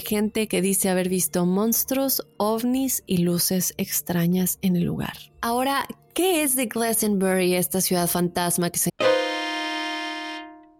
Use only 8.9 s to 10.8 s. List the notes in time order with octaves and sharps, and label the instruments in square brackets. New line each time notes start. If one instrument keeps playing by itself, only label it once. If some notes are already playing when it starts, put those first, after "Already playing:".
[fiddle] D#4 F4 [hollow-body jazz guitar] B4 C5 D#5